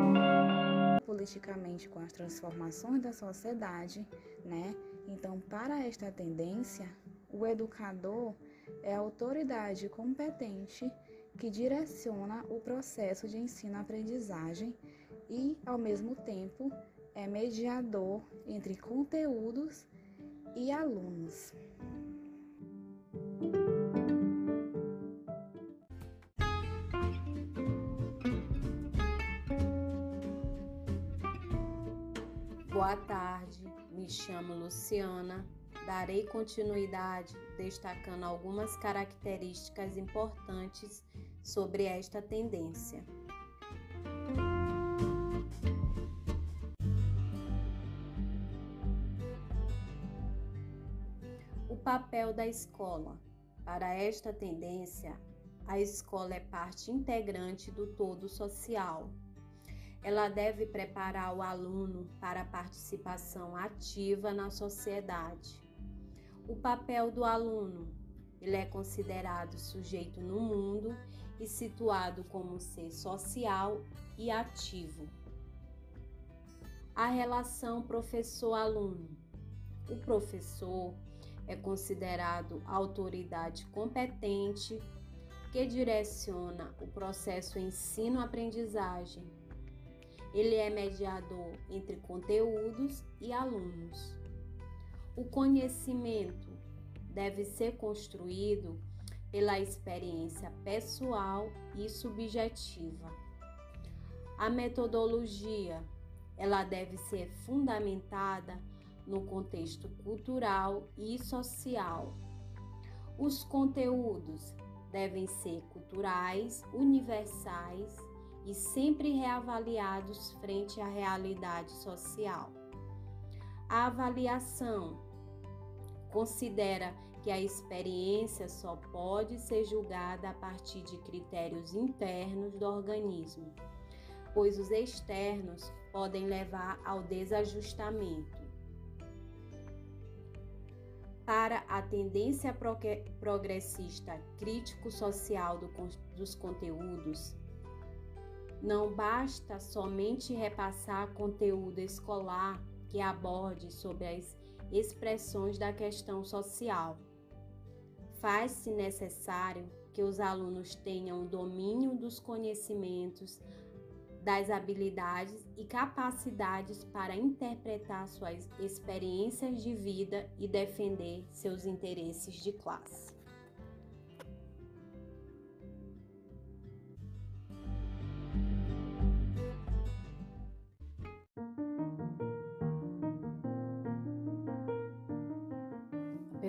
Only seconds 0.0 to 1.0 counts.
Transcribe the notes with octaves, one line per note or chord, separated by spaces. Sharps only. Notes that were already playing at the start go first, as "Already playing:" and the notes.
Already playing: D#3 G3 C#4
C#5 F5
C#5 F5